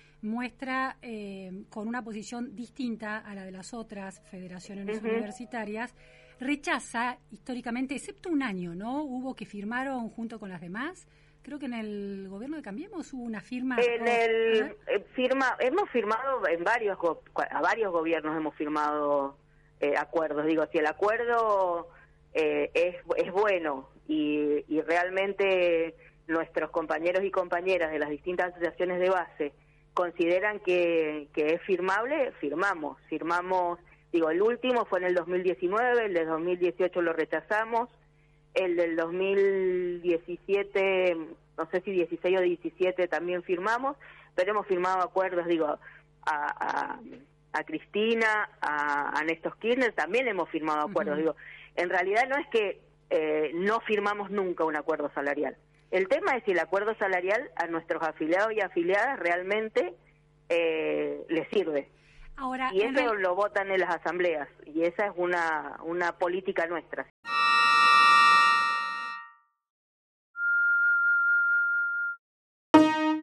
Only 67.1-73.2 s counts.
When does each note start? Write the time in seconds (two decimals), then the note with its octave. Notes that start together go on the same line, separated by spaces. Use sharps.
67.30 A#5 D6 E6 F6
70.36 F6
72.74 D#4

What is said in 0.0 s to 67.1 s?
muestra eh, con una posición distinta a la de las otras federaciones universitarias. Rechaza históricamente, excepto un año, ¿no? Hubo que firmaron junto con las demás creo que en el gobierno de Cambiemos hubo una firma. En el eh, firma, hemos firmado en varios, a varios gobiernos hemos firmado eh, acuerdos. Digo, si el acuerdo eh, es, es bueno y, y realmente nuestros compañeros y compañeras de las distintas asociaciones de base consideran que, que es firmable, firmamos. Firmamos, digo, el último fue en el 2019, el de 2018 lo rechazamos el del 2017, no sé si 16 o 17 también firmamos, pero hemos firmado acuerdos, digo, a, a, a Cristina, a, a, Néstor Kirchner, también hemos firmado acuerdos. Digo, en realidad no es que eh, no firmamos nunca un acuerdo salarial. El tema es si el acuerdo salarial a nuestros afiliados y afiliadas realmente eh, les sirve. Ahora, y eso lo votan en las asambleas y esa es una, una política nuestra.